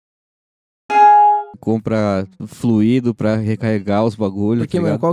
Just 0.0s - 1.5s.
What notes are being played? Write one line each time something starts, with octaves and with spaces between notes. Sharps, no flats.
G#4 F5 G#5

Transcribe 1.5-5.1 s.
compra fluido pra recarregar os bagulhos. Porque, tá mano, qual